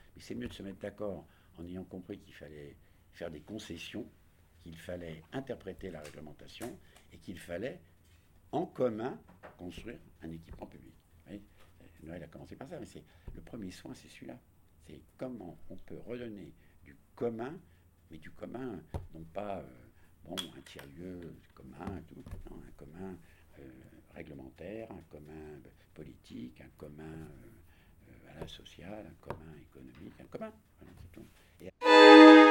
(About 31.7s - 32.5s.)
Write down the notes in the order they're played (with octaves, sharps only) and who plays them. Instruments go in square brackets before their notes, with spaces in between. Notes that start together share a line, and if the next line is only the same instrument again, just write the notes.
[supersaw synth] D#4 G#4 [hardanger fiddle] B4 A5